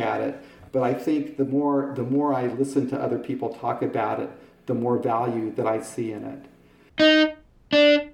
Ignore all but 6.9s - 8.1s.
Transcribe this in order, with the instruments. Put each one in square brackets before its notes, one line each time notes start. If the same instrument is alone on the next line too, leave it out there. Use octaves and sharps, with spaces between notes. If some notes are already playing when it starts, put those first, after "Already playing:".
[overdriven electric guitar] D#4 [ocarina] D#5
[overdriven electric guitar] D4 [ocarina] D5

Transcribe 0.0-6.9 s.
at it. But I think the more the more I listen to other people talk about it, the more value that I see in it.